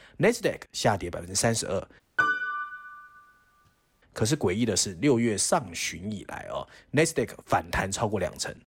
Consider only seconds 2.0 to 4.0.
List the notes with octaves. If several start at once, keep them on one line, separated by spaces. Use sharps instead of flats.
D6 F#6